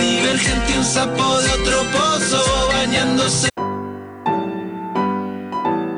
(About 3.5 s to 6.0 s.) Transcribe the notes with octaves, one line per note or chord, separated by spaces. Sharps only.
G1 G2 G3 B3 B5
B1 A2 G3 A5
G2 G3 B3 B5
B5
A1 A2 G3 B3 A5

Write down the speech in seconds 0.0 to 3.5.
divergente, un sapo de otro pozo, bañándose